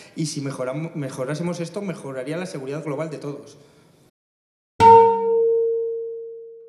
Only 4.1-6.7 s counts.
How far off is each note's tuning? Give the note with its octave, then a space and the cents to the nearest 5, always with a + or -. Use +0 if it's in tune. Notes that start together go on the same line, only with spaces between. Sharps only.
A#4 -30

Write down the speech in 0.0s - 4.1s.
Y si mejorásemos esto, mejoraría la seguridad global de todos